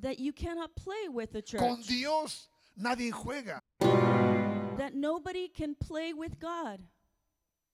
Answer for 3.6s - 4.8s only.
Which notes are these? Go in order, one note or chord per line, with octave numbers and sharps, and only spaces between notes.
G#2 B2 G3 F4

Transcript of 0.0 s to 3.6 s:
that you cannot play with the Con church, Dios nadie juega.